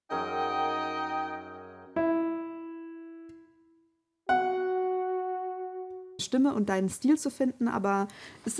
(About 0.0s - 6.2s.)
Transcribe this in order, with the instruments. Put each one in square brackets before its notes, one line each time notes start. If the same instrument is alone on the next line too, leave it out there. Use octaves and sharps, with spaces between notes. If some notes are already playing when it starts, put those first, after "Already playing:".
[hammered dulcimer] F#2 G#4 A#4 [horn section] D#4 D#5 G5
[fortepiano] E4
[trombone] F#4 [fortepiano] F#5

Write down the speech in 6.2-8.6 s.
Stimme und deinen Stil zu finden, aber ist